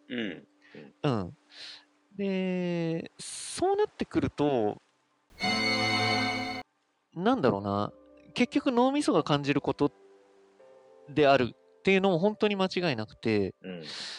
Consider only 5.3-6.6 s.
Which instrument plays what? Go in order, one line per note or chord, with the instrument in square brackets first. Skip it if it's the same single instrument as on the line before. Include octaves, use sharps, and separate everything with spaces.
[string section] A2 A3 C4 F#5 C7 C#7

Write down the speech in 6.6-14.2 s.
なんだろうな、結局脳みそが感じることであるっていうのも本当に間違いなくて、うん。